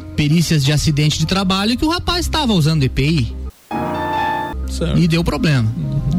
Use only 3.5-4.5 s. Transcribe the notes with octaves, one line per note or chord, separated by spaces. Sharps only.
F2 D3 F3 A#3 D#4 G#5
A5
A5
G#5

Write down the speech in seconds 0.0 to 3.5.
perícias de acidente de trabalho que o rapaz estava usando EPI.